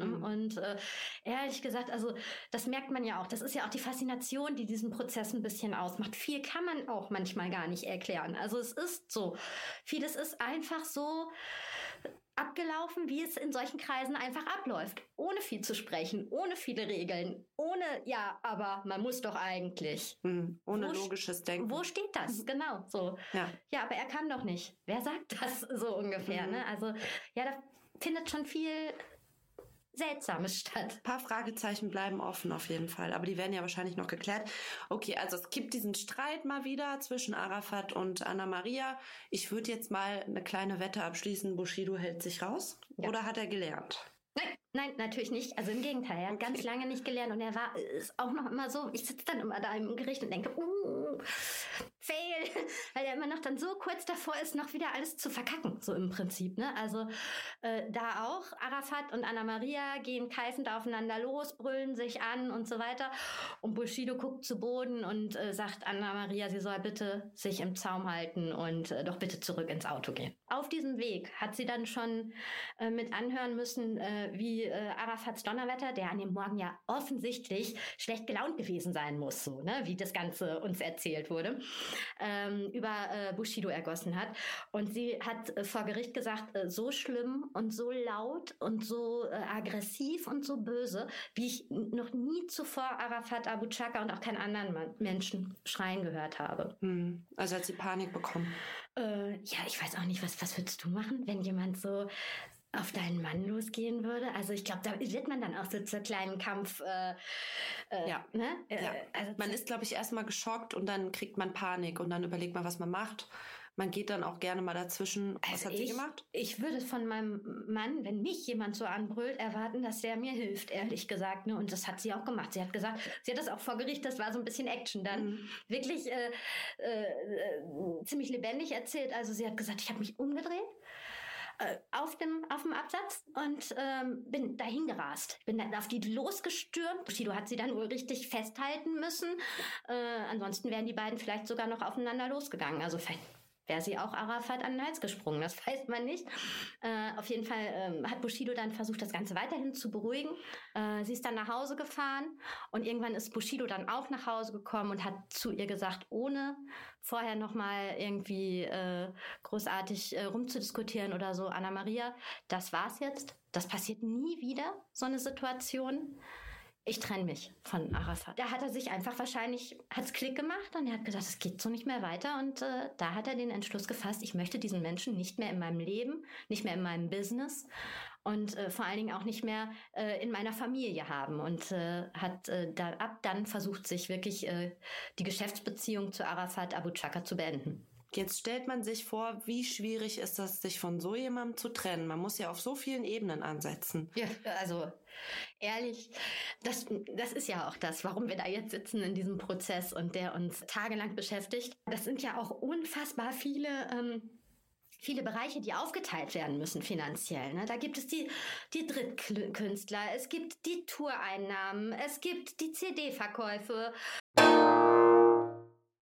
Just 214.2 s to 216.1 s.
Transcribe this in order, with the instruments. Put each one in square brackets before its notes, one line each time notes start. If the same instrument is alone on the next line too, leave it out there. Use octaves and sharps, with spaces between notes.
[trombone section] A#2 [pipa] D#3 A3 D#4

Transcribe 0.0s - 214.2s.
Ne? Mhm. Und äh, ehrlich gesagt, also das merkt man ja auch. Das ist ja auch die Faszination, die diesen Prozess ein bisschen ausmacht. Viel kann man auch manchmal gar nicht erklären. Also es ist so. Vieles ist einfach so abgelaufen, wie es in solchen Kreisen einfach abläuft. Ohne viel zu sprechen, ohne viele Regeln, ohne, ja, aber man muss doch eigentlich. Hm, ohne wo logisches Denken. Wo steht das? Mhm. Genau, so. Ja. ja, aber er kann doch nicht. Wer sagt das so ungefähr? Mhm. Ne? Also, ja, da findet schon viel Seltsames statt. Ein paar Fragezeichen bleiben offen auf jeden Fall, aber die werden ja wahrscheinlich noch geklärt. Okay, also es gibt diesen Streit mal wieder zwischen Arafat und Anna Maria. Ich würde jetzt mal eine kleine Wette abschließen, Bushido hält sich raus. Ja. Oder hat er gelernt? Nein, nein, natürlich nicht. Also im Gegenteil, er hat okay. ganz lange nicht gelernt und er war ist auch noch immer so. Ich sitze dann immer da im Gericht und denke, uh, fail, weil er immer noch dann so kurz davor ist, noch wieder alles zu verkacken, so im Prinzip. Ne? Also äh, da auch Arafat und Anna Maria gehen keifend aufeinander los, brüllen sich an und so weiter. Und Bushido guckt zu Boden und äh, sagt Anna Maria, sie soll bitte sich im Zaum halten und äh, doch bitte zurück ins Auto gehen. Auf diesem Weg hat sie dann schon äh, mit anhören müssen, äh, wie äh, Arafats Donnerwetter, der an dem Morgen ja offensichtlich schlecht gelaunt gewesen sein muss, so, ne, wie das Ganze uns erzählt wurde, ähm, über äh, Bushido ergossen hat. Und sie hat äh, vor Gericht gesagt, äh, so schlimm und so laut und so äh, aggressiv und so böse, wie ich noch nie zuvor Arafat Abu Chaka und auch keinen anderen Mann, Menschen schreien gehört habe. Hm. Also hat sie Panik bekommen. Äh, ja, ich weiß auch nicht, was, was würdest du machen, wenn jemand so auf deinen Mann losgehen würde. Also ich glaube, da wird man dann auch so zur kleinen Kampf. Äh, äh, ja. Ne? Äh, ja. Also man ist, glaube ich, erstmal geschockt und dann kriegt man Panik und dann überlegt man, was man macht. Man geht dann auch gerne mal dazwischen. Was also hat ich, sie gemacht? Ich würde von meinem Mann, wenn mich jemand so anbrüllt, erwarten, dass der mir hilft, ehrlich gesagt. Ne? Und das hat sie auch gemacht. Sie hat gesagt, sie hat das auch vor Gericht, das war so ein bisschen Action dann. Mhm. Wirklich äh, äh, äh ziemlich lebendig erzählt. Also sie hat gesagt, ich habe mich umgedreht äh, auf, dem, auf dem Absatz und ähm, bin dahin gerast. Bin dann auf die losgestürmt. Bushido hat sie dann wohl richtig festhalten müssen. Äh, ansonsten wären die beiden vielleicht sogar noch aufeinander losgegangen. Also vielleicht wäre sie auch Arafat an den Hals gesprungen. Das weiß man nicht. Äh, auf jeden Fall ähm, hat Bushido dann versucht, das Ganze weiterhin zu beruhigen. Äh, sie ist dann nach Hause gefahren und irgendwann ist Bushido dann auch nach Hause gekommen und hat zu ihr gesagt, ohne vorher nochmal irgendwie äh, großartig äh, rumzudiskutieren oder so, Anna Maria, das war's jetzt. Das passiert nie wieder, so eine Situation ich trenne mich von Arafat. Da hat er sich einfach wahrscheinlich, hat's Klick gemacht und er hat gesagt, es geht so nicht mehr weiter. Und äh, da hat er den Entschluss gefasst, ich möchte diesen Menschen nicht mehr in meinem Leben, nicht mehr in meinem Business und äh, vor allen Dingen auch nicht mehr äh, in meiner Familie haben. Und äh, hat äh, da, ab dann versucht, sich wirklich äh, die Geschäftsbeziehung zu Arafat Abu Chaka zu beenden. Jetzt stellt man sich vor, wie schwierig ist das, sich von so jemandem zu trennen. Man muss ja auf so vielen Ebenen ansetzen. Ja, also ehrlich, das, das ist ja auch das, warum wir da jetzt sitzen in diesem Prozess und der uns tagelang beschäftigt. Das sind ja auch unfassbar viele ähm, viele Bereiche, die aufgeteilt werden müssen finanziell. Ne? Da gibt es die, die Drittkünstler, es gibt die Toureinnahmen, es gibt die CD-Verkäufe,